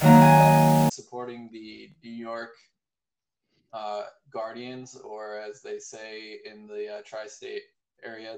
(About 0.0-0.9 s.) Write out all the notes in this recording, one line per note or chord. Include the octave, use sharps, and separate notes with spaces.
D#3 F#3 A#3 A#5
G#5
D#5